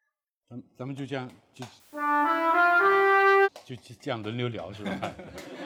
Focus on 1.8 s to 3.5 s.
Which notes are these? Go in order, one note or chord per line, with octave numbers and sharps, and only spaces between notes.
D4
E4
F4
G4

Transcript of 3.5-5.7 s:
就就这样轮流聊是吧？